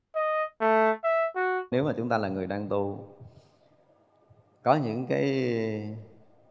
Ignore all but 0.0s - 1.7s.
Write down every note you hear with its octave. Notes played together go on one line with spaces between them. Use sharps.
D#5
A3
E5
F#4